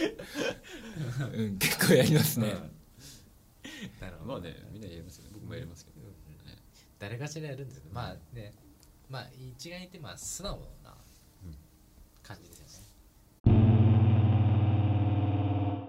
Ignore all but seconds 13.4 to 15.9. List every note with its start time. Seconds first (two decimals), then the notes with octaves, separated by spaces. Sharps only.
13.46 G2 A#2 A3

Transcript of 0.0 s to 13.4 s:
うん結構やりますね、なるほど。まあねみんなやりますよね。僕もやりますけど。うんね誰かしらやるんですけどまあねまあ一概に言ってまあ素直な感じです